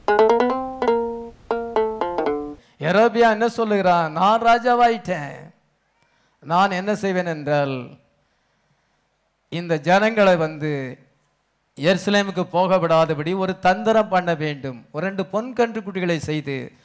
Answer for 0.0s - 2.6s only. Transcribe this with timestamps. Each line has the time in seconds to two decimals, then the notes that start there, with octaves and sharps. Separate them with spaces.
0.08 G#3
0.19 A3
0.29 A#3
0.40 B3
0.50 C4
0.82 B3
0.88 A#3
1.51 A#3
1.76 A3
2.01 F3
2.18 D#3
2.26 D3